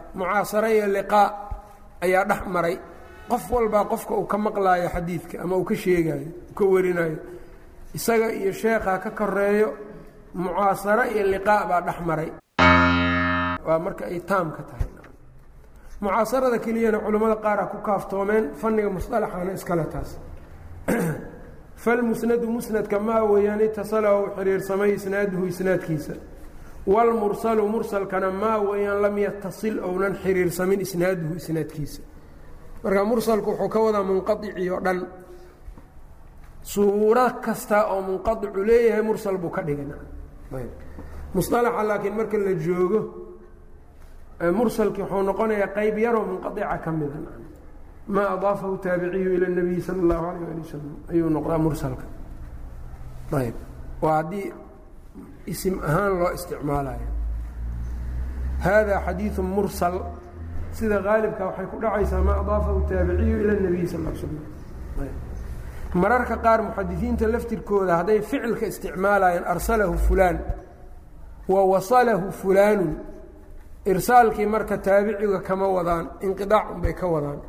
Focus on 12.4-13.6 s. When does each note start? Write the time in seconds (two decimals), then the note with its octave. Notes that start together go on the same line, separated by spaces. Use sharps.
12.59 F2 D#5 D#6 F6 C#7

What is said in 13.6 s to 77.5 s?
Waa marka ay taamka tahay. Mucaasarada keliyana culimmada qaara ku kaaftoomeen fanniga musطalaxana iskale taas falmusnadu musnadka maa weeyaan itasala uu xiriirsamay isnaaduhu isnaadkiisa wاlmursalu mursalkana maa weeyaan lam yatasil ounan xiriirsamin isnaaduhu isnaadkiisa marka mursalku wuxuu ka wadaa munqaicii oo dhan suuro kasta oo munqaicu leeyahay mursal buu ka dhigay musalaxa laakiin marka la joogo mursalkii wuxuu noqonayaa qayb yaroo munqaica ka mida ma adaafahu taabiciyu ila nabiyi sal اllahu alayh ali wasalam ayuu noqdaa mursalka. Ayb waa haddii isim ahaan loo isticmaalayo. Hada xadiiu mursal. Sida qaalibka waxay ku dhacaysaa maa adaafahu taabiciyu ila nabiyi sal l slam mararka qaar muxadisiinta laftirkooda hadday ficilka isticmaalayaan arsalahu fulaan. Wa wasalahu fulaanu irsaalkii marka taabiciga kama wadaan inqiaac unbay ka wadaan.